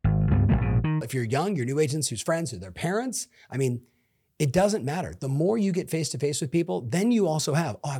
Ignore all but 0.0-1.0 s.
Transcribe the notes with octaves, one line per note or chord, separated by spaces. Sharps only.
G#1
C#2 G2 G3 B3
F1 G2 G#3 A#3
A#1 G#2 B2
D#3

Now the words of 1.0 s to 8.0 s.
If you're young, your new agents whose friends, who their parents, I mean, it doesn't matter. The more you get face to face with people, then you also have, oh, I